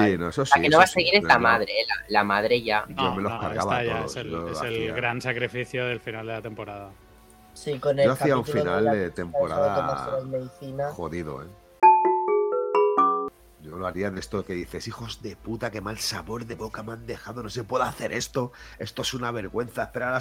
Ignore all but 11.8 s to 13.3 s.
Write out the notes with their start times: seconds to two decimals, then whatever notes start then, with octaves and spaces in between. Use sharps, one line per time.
11.83 F#4 A5
12.05 F#4
12.28 G#4
12.52 B4
12.75 G#4 B5
12.97 C#4 D6